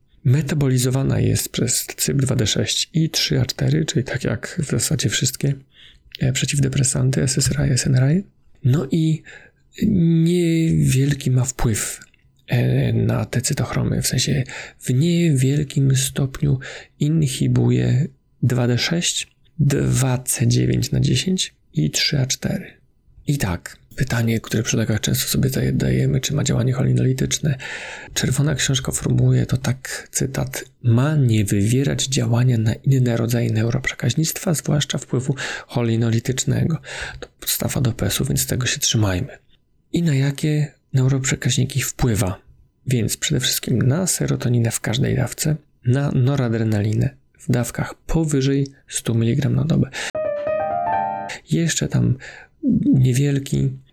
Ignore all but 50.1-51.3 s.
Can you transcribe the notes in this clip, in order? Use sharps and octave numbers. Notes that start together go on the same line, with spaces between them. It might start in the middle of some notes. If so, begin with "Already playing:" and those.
D#5
D5
D#5
G5
F5
A5
G5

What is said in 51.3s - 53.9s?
Jeszcze tam niewielki